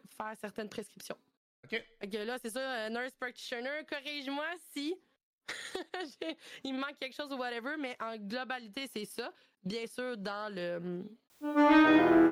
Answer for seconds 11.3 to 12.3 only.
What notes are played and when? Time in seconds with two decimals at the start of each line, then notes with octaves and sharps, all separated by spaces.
11.41 D4
11.55 D4
11.68 D#4
11.83 E2 B2 G3 D#4
11.96 F4
12.10 E4